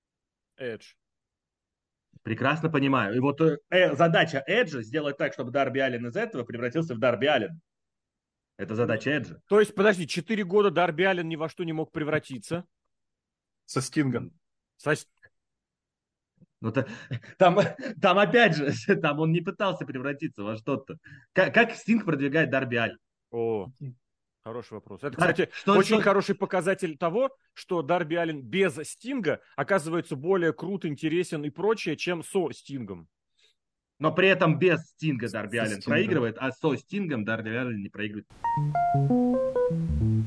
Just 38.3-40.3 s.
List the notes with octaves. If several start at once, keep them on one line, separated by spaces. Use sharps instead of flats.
A#5
D3
F5
C#3
B3
C5
B4
E3
D2
A2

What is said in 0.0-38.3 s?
Эдж. Прекрасно понимаю. И вот э, задача Эджа сделать так, чтобы Дарби Аллен из этого превратился в Дарби Аллен. Это задача Эджа. То есть, подожди, четыре года Дарби Аллен ни во что не мог превратиться? Со Стингом. Со... Ну, то, там, там опять же, там он не пытался превратиться во что-то. Как, как Стинг продвигает Дарби Аллен? О, хороший вопрос. Это, кстати, что, очень что... хороший показатель того, что Дарби Аллен без Стинга оказывается более крут, интересен и прочее, чем со Стингом. Но при этом без Стинга Дарби Аллен проигрывает, а со Стингом Дарби Аллен не проигрывает